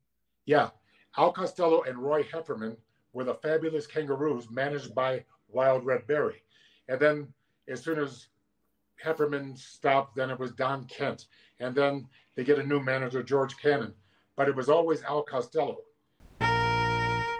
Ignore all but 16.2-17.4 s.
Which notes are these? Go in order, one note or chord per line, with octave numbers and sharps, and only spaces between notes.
A#1 A#4